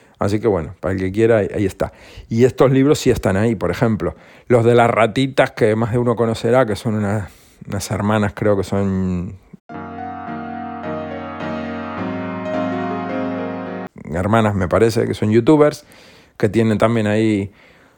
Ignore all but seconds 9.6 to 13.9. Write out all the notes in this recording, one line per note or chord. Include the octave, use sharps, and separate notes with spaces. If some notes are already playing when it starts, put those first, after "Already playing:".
F#2 D#3 A#3 F5
F#5
F#2 D#3 A#3 F5
F#2 D#3 A#3 D#5
C#5
F#2 D#3 A#3 D#5
G#2 F#3 C4
D#5
G#2 F#3 C4 F5
F#4
G#4
G#2 F#3 C4 C5
A#4
F#3 C4